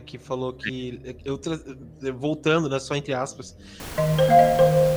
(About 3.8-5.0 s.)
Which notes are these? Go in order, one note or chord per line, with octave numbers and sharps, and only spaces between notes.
D#3 D#5
C5
A#3 F5
D#5
D#3 C5